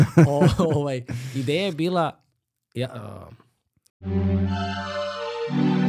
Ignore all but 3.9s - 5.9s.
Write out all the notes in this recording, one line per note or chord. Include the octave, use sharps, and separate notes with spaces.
F#2 G3
F5 A5 E6 F#6 G6
D5 C6 D#6 E6 F#6
A#4 A5
D3 F#3 B3 D4 G5 A5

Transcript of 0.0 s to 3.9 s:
o, ovaj, ideja je bila, ja, uh,